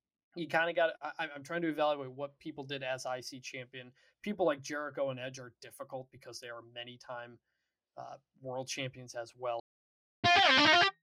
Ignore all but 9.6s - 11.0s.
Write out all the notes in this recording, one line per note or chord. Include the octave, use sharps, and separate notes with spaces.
F4
G4
C4
D4
D#4
F4
G4